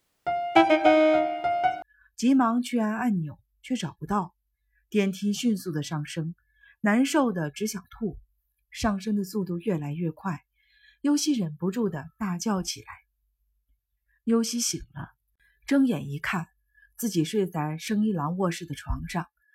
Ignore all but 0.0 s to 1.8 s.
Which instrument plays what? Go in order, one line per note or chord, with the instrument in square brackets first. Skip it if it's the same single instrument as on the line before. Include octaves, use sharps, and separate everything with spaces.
[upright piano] F5
[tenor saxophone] E4 [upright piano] G5
[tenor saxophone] D#4
[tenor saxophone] D#4 [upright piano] F#5
[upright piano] F5
F5
F#5